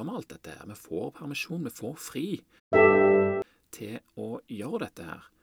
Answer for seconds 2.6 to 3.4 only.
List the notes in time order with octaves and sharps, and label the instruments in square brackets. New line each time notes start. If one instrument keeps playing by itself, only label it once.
[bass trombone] G2 [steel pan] G4 A4 E5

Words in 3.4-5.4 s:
til å gjøre dette her.